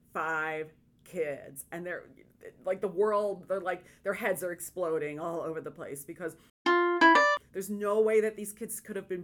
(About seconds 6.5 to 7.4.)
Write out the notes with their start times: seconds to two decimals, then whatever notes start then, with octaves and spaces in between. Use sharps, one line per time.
6.66 F4
7.01 E4
7.15 D5